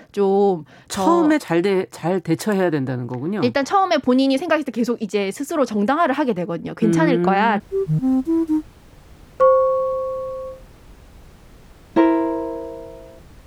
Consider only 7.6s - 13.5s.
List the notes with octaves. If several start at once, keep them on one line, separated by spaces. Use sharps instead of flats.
G4
D#3
C4
E4
D#4
C5 C#6
E4 A#4 C5